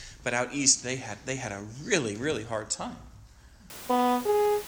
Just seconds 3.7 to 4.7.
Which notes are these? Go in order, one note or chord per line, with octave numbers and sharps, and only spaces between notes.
B3
G#4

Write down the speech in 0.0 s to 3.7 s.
But out east, they had they had a really really hard time.